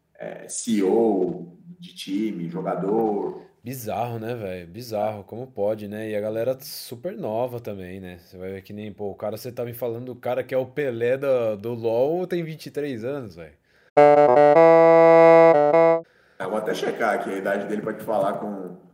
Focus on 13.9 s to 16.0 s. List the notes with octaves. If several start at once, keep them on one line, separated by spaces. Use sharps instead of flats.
D3
D3
B2
D3
E3
D3
E3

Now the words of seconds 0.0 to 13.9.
é, CEO de time, jogador. Bizarro, né, velho? Bizarro, como pode, né? E a galera super nova também, né? Você vai ver que nem, pô, o cara, você tá me falando do cara que é o Pelé do, do LoL, tem 23 anos, velho.